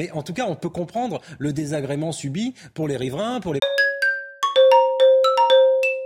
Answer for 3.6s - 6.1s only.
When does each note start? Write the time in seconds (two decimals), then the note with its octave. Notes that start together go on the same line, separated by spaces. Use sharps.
3.62 C#5
3.78 G#6
4.02 G6
4.43 C#6
4.56 C5
4.72 A#5
5.00 C5
5.24 E6
5.37 A#5
5.50 C5
5.83 E7